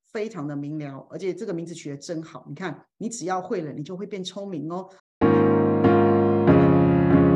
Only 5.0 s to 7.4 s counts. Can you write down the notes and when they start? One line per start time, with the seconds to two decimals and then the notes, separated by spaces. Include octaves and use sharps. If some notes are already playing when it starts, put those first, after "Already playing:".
5.21 G#2 D#3 A#3 C#4 F4
5.84 G#2 D#3 A#3 C#4 F4
6.48 F2 C#3 G#3 C#4
7.11 F2 C#3 G#3 C#4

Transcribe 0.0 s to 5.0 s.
非常的明了，而且这个名字取得真好。你看，你只要会了，你就会变聪明哦。